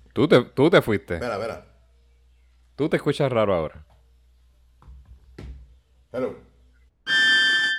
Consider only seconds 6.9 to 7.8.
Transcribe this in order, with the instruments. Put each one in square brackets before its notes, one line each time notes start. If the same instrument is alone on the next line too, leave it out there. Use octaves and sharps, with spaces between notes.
[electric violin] G6 A6